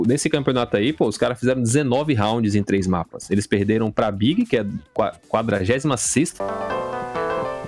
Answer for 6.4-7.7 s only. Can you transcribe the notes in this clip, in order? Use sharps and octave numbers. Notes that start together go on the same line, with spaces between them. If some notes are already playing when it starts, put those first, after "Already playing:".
Already playing: G2 D5
A3
D5
B2 C5
B3
E3 A4
C5
C3
D5